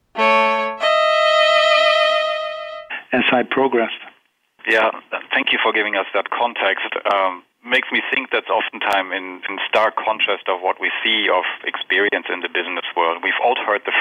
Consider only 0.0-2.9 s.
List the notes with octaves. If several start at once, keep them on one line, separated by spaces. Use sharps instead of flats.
A3 C#5
D#5 E5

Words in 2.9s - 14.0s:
as I progressed. Yeah, thank you for giving us that context. Um, makes me think that's oftentimes in, in stark contrast of what we see of experience in the business world. We've all heard the